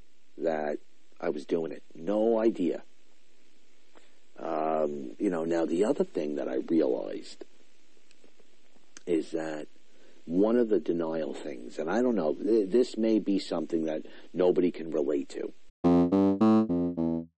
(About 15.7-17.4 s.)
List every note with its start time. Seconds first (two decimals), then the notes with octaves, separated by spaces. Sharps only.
15.84 F2
16.12 G2
16.41 A2
16.69 F2
16.98 E2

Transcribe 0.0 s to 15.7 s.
that I was doing it. No idea. Um, you know, now the other thing that I realized is that one of the denial things, and I don't know, this may be something that nobody can relate to.